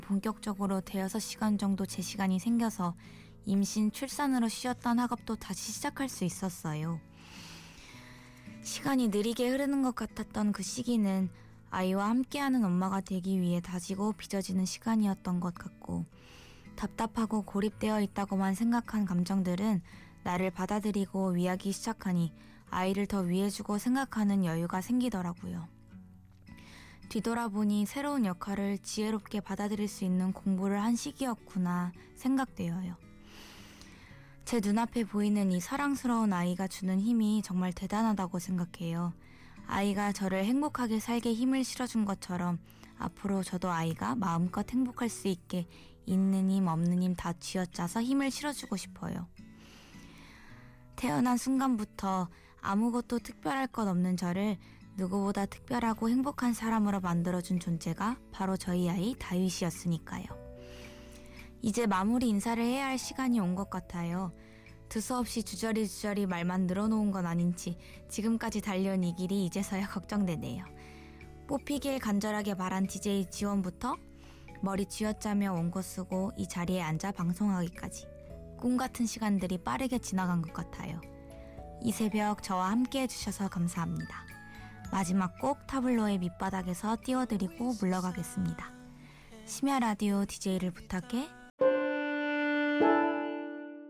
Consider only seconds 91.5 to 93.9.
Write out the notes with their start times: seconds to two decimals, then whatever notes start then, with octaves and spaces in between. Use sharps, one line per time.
91.61 D4 C5
92.80 E4 A4 G#5